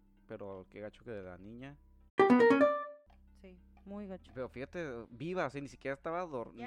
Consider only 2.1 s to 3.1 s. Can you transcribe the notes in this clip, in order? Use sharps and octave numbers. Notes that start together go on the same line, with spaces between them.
G4
B3
A#4
C#4
D5